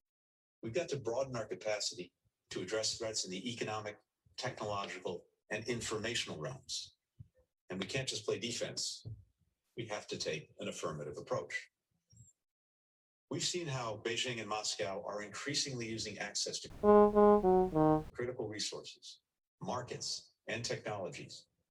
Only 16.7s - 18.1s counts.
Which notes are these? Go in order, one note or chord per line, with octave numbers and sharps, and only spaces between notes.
G#3
G#3
F#3
D#3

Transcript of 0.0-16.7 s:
We've got to broaden our capacity to address threats in the economic, technological, and informational realms. And we can't just play defense. We have to take an affirmative approach. We've seen how Beijing and Moscow are increasingly using access to